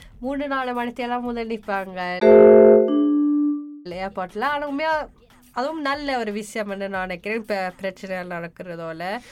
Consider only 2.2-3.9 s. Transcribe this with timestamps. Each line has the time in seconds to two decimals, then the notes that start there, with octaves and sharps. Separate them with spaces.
2.21 A3 F#4 G#4 A#4 C5 E5
2.88 D4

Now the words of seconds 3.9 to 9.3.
ஏர்போர்ட்டில் ஆனால் உண்மையா அதுவும் நல்ல ஒரு விஷயம் நான் நினைக்கிறேன். இப்போ பிரச்சனைகள் நடக்கிறதோல